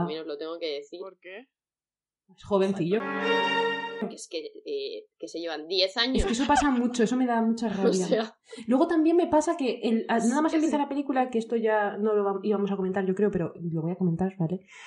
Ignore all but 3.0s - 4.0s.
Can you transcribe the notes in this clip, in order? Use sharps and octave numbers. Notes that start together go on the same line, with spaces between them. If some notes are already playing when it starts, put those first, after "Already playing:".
Already playing: D3 G3 C#4
A#4 A#5